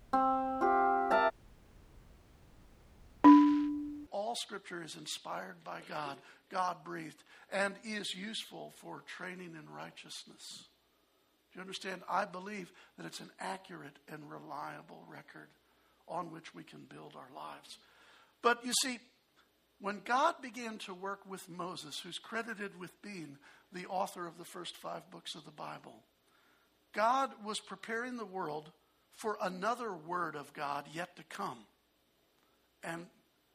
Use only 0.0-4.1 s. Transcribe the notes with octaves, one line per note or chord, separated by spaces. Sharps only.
C4
F4 G4
A#4 E5 A5 A#5
D4